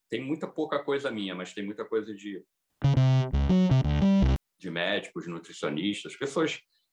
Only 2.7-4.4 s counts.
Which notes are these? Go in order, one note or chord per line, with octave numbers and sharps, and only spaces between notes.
C#3
C3
C#2
F#3
C3
D2
G3
C2